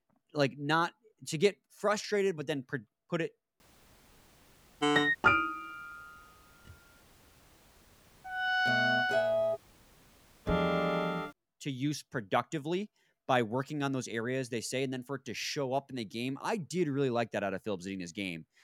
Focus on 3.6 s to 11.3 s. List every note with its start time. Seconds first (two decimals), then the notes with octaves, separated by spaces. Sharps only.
4.82 D3
4.96 A#6
5.24 D#6 F6 D7
8.27 F#5
8.65 B2 A3
9.09 A#2 G#4 E5
10.47 E2 F3 G3 G#3 D4 A4 D#5 F5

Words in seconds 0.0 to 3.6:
like not to get frustrated, but then put it